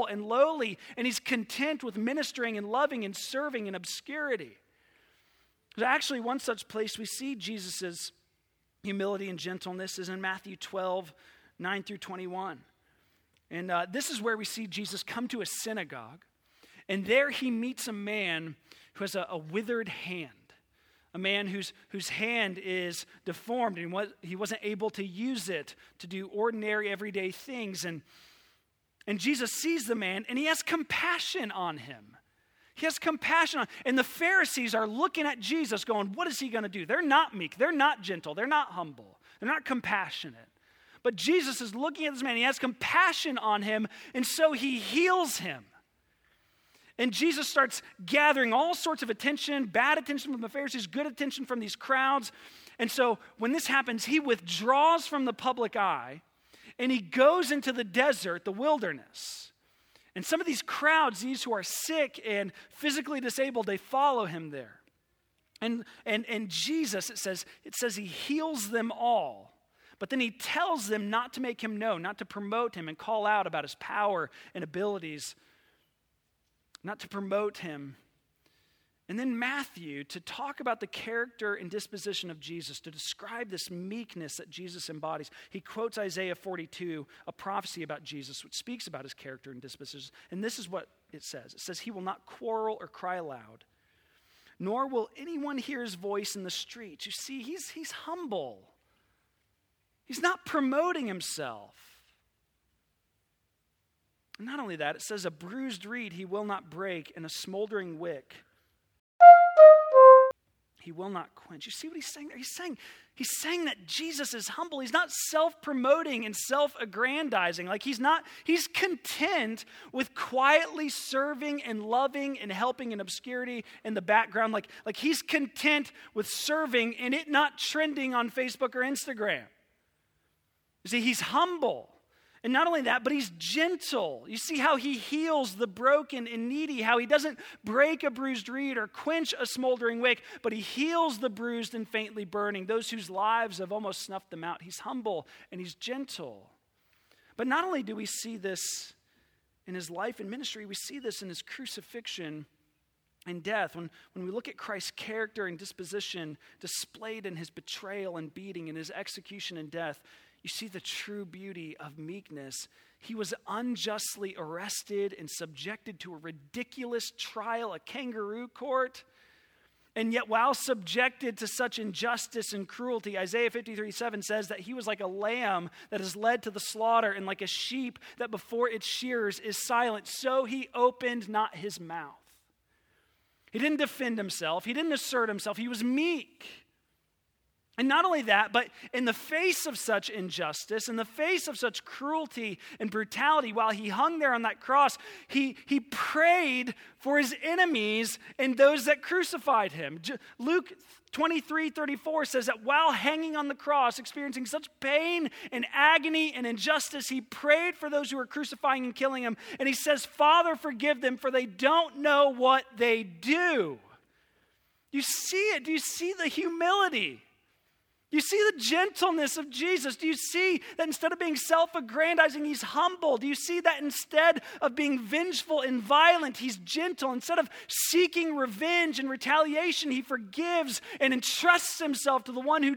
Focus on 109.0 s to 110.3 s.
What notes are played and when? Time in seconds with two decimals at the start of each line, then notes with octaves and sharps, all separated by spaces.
109.21 F5
109.58 D#5
109.94 C5